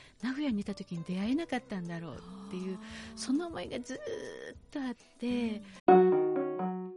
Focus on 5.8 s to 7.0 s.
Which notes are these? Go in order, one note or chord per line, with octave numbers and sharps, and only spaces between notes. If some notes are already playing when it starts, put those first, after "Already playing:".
F#3 F#4
D#3
C#4
F#3